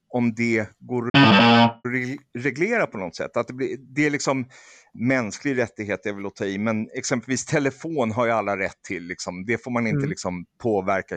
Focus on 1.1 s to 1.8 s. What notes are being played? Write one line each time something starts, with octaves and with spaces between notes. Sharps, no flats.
C#3
A2
G2
A#2